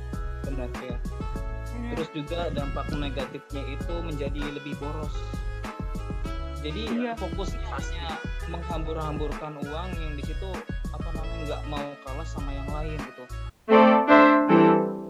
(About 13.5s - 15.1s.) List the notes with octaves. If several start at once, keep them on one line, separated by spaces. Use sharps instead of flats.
A3 C4 A4 D5
D4 C5 E5
E3 G3 C4 A4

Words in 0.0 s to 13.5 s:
Benar ya. Benar. Terus juga dampak negatifnya itu menjadi lebih boros. Jadi Iya. fokusnya hanya menghambur-hamburkan uang yang di situ apa namanya nggak mau kalah sama yang lain gitu.